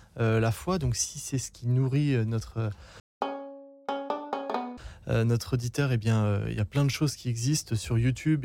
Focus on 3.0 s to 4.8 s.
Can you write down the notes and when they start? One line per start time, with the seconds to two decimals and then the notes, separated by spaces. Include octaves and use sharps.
3.22 C#4
3.89 C#4
4.10 D4
4.33 C#4
4.50 A3
4.54 B3